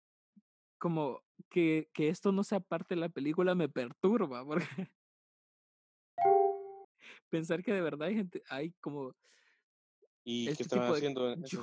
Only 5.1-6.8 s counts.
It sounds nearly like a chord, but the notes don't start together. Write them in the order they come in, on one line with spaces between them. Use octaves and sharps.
F5 G5 G4 G#4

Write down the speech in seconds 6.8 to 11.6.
pensar que de verdad hay gente, hay como... ¿Y este qué estaban haciendo en,